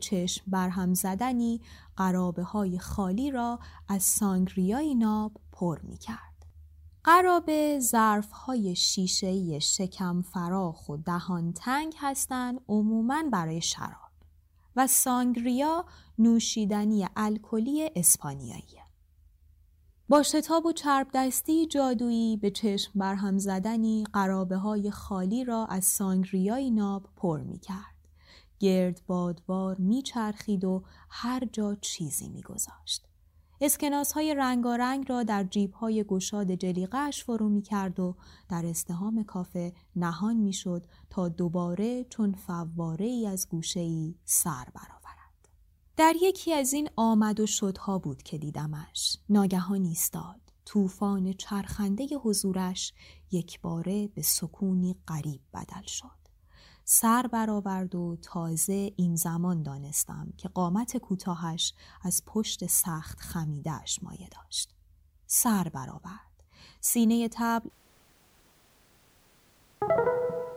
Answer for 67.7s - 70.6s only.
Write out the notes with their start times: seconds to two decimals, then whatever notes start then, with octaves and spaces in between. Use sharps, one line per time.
69.82 G#4
69.90 E5
69.98 A#4
70.06 B4